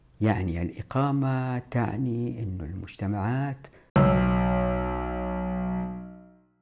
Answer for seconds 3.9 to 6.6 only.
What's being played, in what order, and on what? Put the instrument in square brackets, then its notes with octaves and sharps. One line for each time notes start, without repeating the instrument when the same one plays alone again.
[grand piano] B1 E6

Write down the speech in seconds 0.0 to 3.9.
يعني الإقامة تعني أن المجتمعات